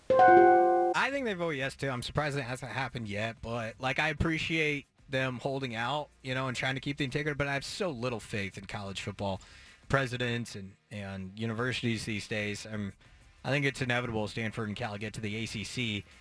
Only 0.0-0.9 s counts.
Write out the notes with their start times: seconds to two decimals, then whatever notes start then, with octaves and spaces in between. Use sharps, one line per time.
0.10 C5
0.19 F#5
0.28 F4
0.37 G4